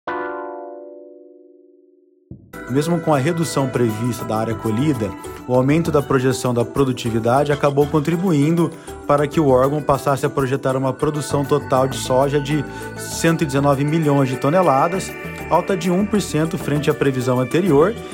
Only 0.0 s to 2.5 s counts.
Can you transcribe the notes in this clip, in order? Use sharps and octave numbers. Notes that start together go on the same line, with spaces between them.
D4 F4 F#4 B4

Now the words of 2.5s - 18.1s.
mesmo com a redução prevista da área colhida, o aumento da projeção da produtividade acabou contribuindo para que o órgão passasse a projetar uma produção total de soja de 119 milhões de toneladas, alta de 1% frente à previsão anterior